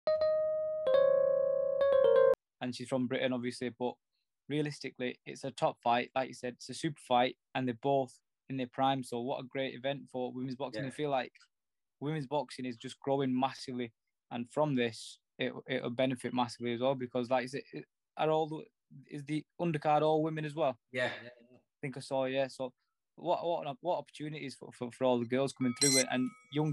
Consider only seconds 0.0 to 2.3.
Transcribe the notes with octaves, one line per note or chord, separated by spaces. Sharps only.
D#5
D#5
C5
C#5
C#5
C5
A#4
C5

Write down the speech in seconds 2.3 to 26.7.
and she's from Britain, obviously. But realistically, it's a top fight. Like you said, it's a super fight, and they're both in their prime. So what a great event for women's boxing. Yeah. I feel like women's boxing is just growing massively, and from this, it it'll benefit massively as well because, like, is it are all the is the undercard all women as well? Yeah. I think I saw, yeah. So what what what opportunities for, for, for all the girls coming through it and young